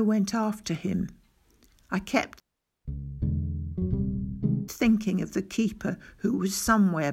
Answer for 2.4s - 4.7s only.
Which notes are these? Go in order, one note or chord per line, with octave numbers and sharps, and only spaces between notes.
C#2
E2 B2 D3 G#3
F2 F#3
D#1 A#1 C3 G3
C3 D#3 G3 G#3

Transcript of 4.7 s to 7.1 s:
thinking of the keeper who was somewhere